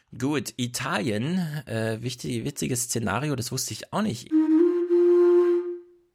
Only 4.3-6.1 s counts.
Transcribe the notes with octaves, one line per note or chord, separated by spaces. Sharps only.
D#4
D#4
F4
F4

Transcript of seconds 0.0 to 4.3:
Gut, Italien, äh, wichtig, witziges Szenario, das wusste ich auch nicht.